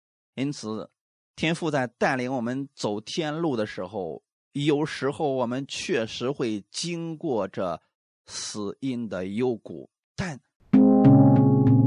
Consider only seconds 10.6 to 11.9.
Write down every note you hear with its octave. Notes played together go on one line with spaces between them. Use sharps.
G#3 C4
A#2 C#3 C#4
G#3 C4
A#2 C4